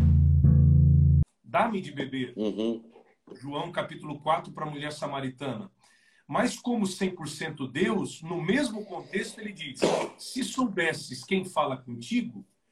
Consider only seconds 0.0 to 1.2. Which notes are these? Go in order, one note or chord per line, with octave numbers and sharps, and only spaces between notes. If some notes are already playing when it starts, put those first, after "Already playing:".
Already playing: E2 C#3 E3 A3
E2 C#3 E3 A3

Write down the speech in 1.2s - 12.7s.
dá-me de beber. Uhum. João capítulo 4 para a mulher samaritana. Mas, como 100% Deus, no mesmo contexto, ele diz: Se soubesses quem fala contigo,